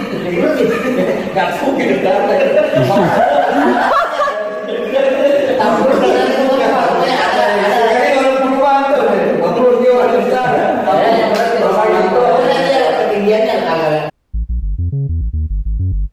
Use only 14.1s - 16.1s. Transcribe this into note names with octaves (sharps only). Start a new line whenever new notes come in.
A1
A#1
G1
F2
C#3
E2
A1
D#2
G1
G#1
F#2
G1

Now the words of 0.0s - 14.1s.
di Plur di nggak mungkin kan? Kan ada.